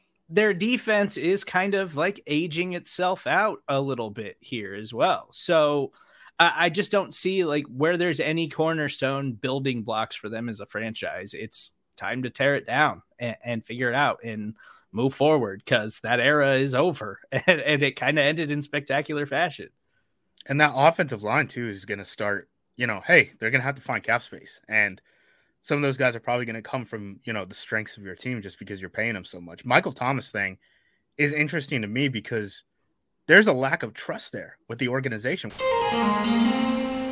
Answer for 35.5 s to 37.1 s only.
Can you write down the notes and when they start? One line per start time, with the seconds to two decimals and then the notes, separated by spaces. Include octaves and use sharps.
35.60 C5
35.72 A#4
35.82 G#4
35.92 A#3
36.02 G#3
36.24 A#3
36.45 C4